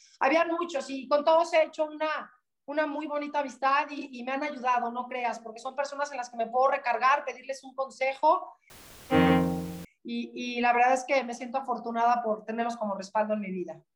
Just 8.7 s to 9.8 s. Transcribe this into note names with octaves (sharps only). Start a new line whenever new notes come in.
F2 D#3 C4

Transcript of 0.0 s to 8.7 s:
Había muchos y con todos he hecho una, una muy bonita amistad y, me han ayudado, no creas, porque son personas en las que me puedo recargar, pedirles un consejo